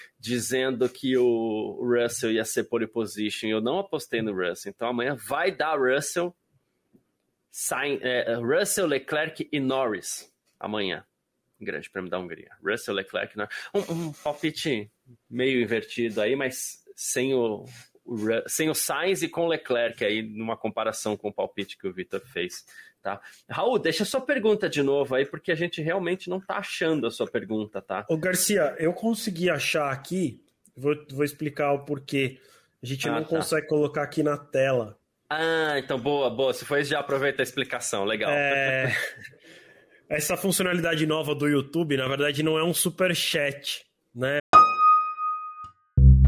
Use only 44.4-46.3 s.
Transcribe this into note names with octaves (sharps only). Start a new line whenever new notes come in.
D#6
C2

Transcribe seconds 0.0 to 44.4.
dizendo que o Russell ia ser pole position. Eu não apostei no Russell, então amanhã vai dar Russell, Sain, é, Russell, Leclerc e Norris amanhã. Grande prêmio da Hungria. Russell, Leclerc, Norris. Um, um palpite meio invertido aí, mas sem o sem o Sainz e com o Leclerc aí, numa comparação com o palpite que o Vitor fez, tá? Raul, deixa a sua pergunta de novo aí, porque a gente realmente não tá achando a sua pergunta, tá? Ô Garcia, eu consegui achar aqui, vou, vou explicar o porquê. A gente ah, não tá. consegue colocar aqui na tela. Ah, então boa, boa. Se isso, já aproveita a explicação, legal. É... Essa funcionalidade nova do YouTube, na verdade, não é um super chat, né?